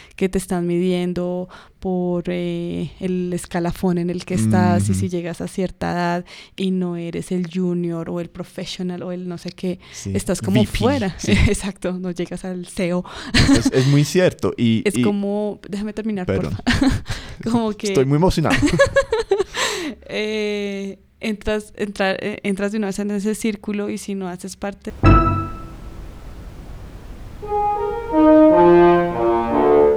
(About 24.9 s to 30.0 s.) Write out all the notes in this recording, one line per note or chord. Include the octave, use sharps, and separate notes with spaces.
G1 E4 E6
G#4
A#4
D#4
F3
A#2
D2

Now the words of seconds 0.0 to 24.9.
que te están midiendo por eh, el escalafón en el que estás y si llegas a cierta edad y no eres el junior o el professional o el no sé qué, estás como fuera. Exacto, no llegas al CEO. Es, muy cierto. Y, es como, déjame terminar, por como que... Estoy muy emocionado. eh, entras, eh, entras de una vez en ese círculo y si no haces parte